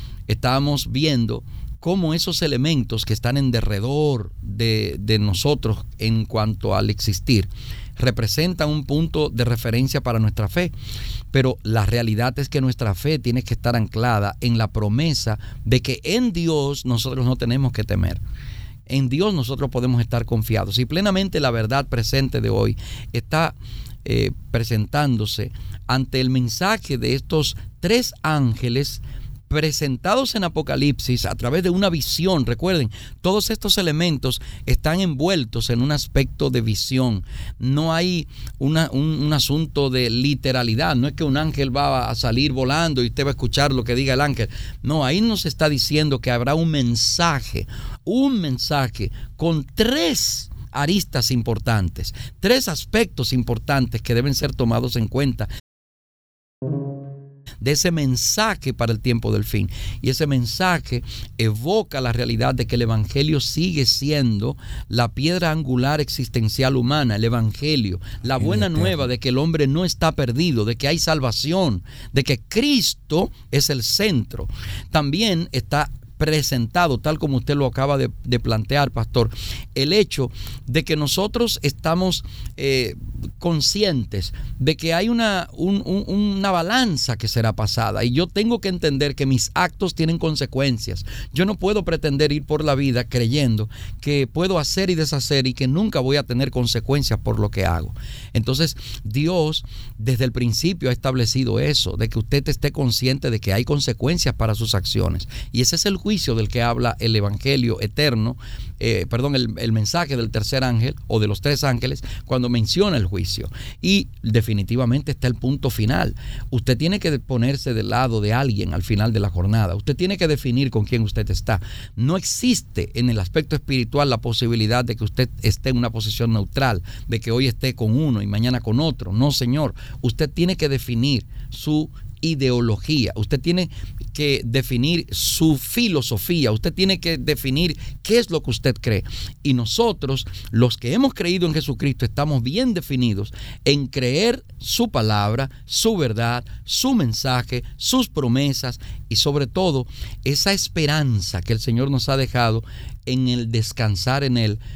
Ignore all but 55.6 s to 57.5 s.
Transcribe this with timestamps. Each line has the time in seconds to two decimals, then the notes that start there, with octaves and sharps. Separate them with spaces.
56.62 C3
56.67 D#3
56.72 C#3